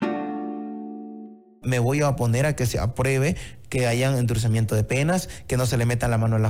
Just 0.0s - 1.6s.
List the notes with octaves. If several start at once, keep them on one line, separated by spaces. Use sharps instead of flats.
A3 D4 F4 F#4